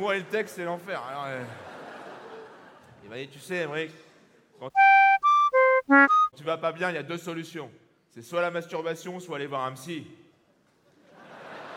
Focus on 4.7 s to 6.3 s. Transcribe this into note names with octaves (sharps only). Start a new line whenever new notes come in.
G5
D6
C5
C#4
D#6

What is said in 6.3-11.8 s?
tu vas pas bien, il y a deux solutions. C'est soit la masturbation, soit aller voir un psy.